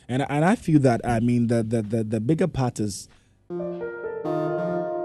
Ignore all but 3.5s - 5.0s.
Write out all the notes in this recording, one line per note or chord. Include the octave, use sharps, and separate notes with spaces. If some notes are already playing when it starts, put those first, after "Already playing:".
Already playing: F3
D5
A#4
A4
D#3 F4
D#4
F3
F4